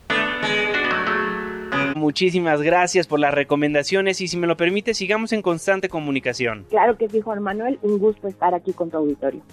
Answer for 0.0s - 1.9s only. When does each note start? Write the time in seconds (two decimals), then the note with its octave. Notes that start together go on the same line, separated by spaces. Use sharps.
0.10 A3 B3 D4
0.43 G#3
0.74 D4 F#4
0.84 B3
0.91 F#3 A3
1.07 F#3 A3
1.72 C#3 G#3 B3